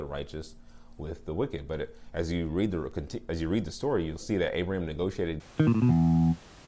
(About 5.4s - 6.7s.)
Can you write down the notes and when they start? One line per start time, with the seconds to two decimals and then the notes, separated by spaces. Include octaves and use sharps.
5.60 D#3
5.67 A#2
5.74 A2
5.82 B2
5.89 E2